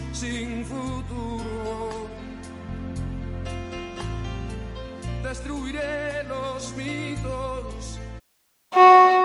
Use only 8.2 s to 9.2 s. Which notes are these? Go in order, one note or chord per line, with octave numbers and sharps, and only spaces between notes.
F#4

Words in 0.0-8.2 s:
sin futuro. Destruiré los mitos